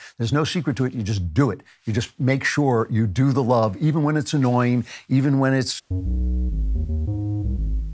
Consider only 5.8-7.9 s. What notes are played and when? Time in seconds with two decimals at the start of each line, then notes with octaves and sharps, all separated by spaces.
5.90 F#2
6.05 B1
6.51 G#1
6.74 D#2
6.89 D#2
7.07 G#2
7.44 C2
7.58 G#1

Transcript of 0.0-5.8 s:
There's no secret to it. You just do it. You just make sure you do the love, even when it's annoying, even when it's